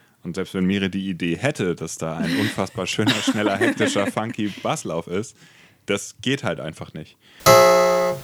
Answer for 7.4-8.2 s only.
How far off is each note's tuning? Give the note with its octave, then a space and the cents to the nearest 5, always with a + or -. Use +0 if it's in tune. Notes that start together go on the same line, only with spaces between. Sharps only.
F3 +45 G#4 +0 E5 +0